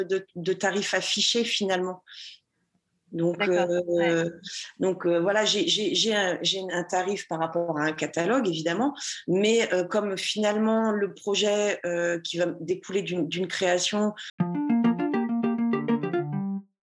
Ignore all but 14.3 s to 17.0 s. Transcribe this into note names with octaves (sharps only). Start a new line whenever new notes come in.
F3
D4
A#3
F3 A#3 A#4
D4 F4
A#3 G4
A#3
A#3 G4
A#3
D3 G4
D3 A#3 A#4
F3 G4
F4
D3
G3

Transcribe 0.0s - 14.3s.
de tarifs affichés finalement. Donc, euh, donc euh, voilà, j'ai un, un, tarif par rapport à un catalogue, évidemment, mais euh, comme finalement le projet euh, qui va découler d'une création,